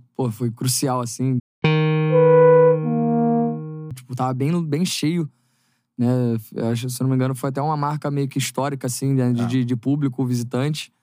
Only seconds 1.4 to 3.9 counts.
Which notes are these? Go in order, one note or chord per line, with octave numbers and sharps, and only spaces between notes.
D#3
B4
A#3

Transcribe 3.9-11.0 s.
Tipo, tava bem, bem cheio. Né? Acho, se eu não me engano, foi até uma marca meio que histórica, assim, né? de, de, de público visitante.